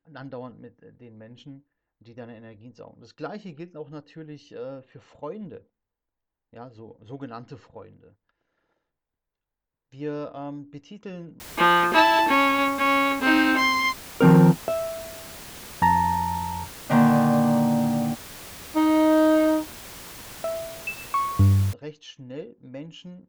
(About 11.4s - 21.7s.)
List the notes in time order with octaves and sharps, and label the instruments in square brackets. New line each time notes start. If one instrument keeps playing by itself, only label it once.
[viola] F3
E4 A5
C#4
C#4
C4 D#4
C6
[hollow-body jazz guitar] D#3 F3 C4 A#4
E5
[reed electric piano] F2 A5 A#5
[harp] A#2 D3 D#3 D4
[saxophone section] D#4
[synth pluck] E5
E7
C#6
G2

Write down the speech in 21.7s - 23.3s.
recht schnell Menschen